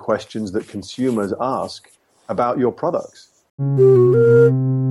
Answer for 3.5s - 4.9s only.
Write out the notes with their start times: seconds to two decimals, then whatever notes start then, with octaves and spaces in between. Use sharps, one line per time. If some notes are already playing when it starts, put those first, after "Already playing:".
3.58 C#3
3.77 C3 G4
3.95 B2 F#4
4.06 C3
4.14 B2 A#4
4.26 B2
4.37 C3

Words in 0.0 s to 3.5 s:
questions that consumers ask about your products.